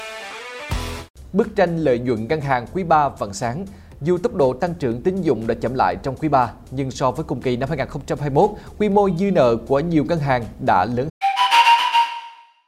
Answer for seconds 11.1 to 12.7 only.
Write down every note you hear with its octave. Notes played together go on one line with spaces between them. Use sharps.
G5
B5
A#5
A#5
B5
A#5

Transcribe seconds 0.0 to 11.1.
Bức tranh lợi nhuận ngân hàng quý 3 vẫn sáng. Dù tốc độ tăng trưởng tín dụng đã chậm lại trong quý 3, nhưng so với cùng kỳ năm 2021, quy mô dư nợ của nhiều ngân hàng đã lớn